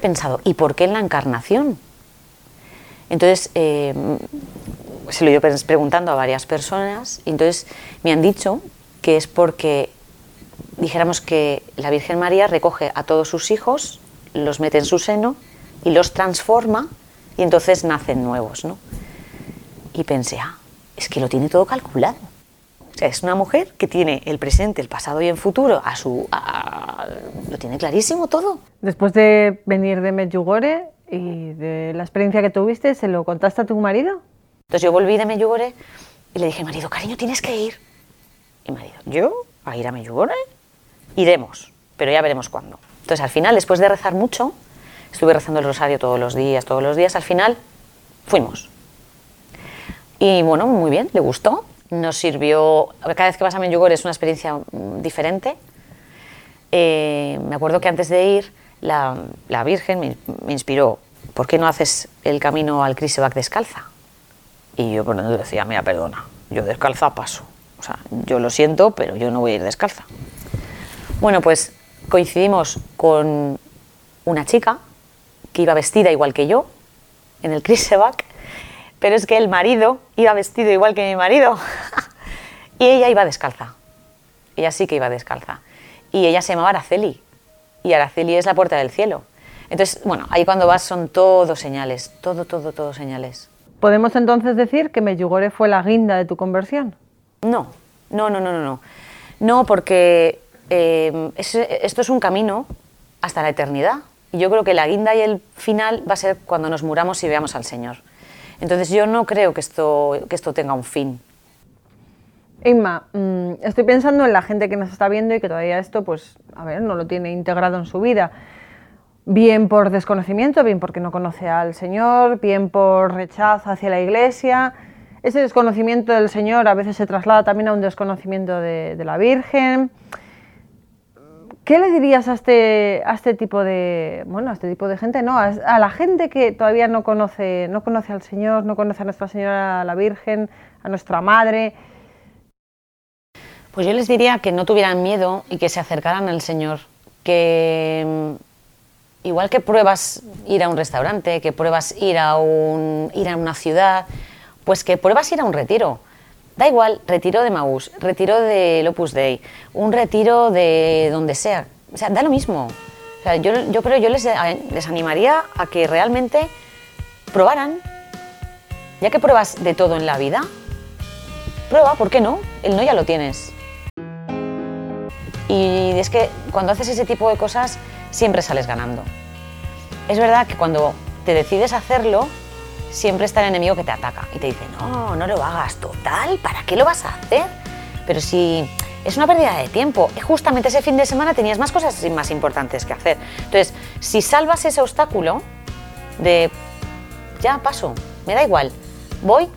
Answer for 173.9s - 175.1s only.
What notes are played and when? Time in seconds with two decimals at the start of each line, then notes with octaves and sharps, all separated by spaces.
173.97 E3
174.28 G#3 C4 D#4
174.58 E3
174.89 G#3 C4 D#4